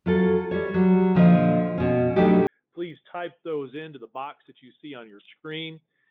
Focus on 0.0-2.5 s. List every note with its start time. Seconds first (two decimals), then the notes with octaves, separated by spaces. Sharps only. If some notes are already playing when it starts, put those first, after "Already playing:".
0.06 F#3 F4 A4
0.51 G3 C#5
0.74 F#3 G3
1.15 A#2 D3 F3 F4 D#5
1.78 B2 C#4
2.16 F#3 G3 A3 D4 D#4 G4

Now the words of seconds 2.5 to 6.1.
please type those into the box that you see on your screen,